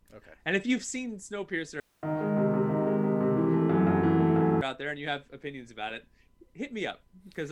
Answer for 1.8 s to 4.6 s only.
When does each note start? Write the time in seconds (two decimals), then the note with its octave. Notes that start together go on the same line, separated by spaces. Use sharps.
2.03 D#3
2.21 G#3
2.37 C3
2.53 C3
2.69 D#3
2.87 G#3
3.03 C3
3.21 C3
3.36 E3
3.53 A3
3.70 F#2
3.87 F#2
4.03 E3
4.20 A3
4.36 F#2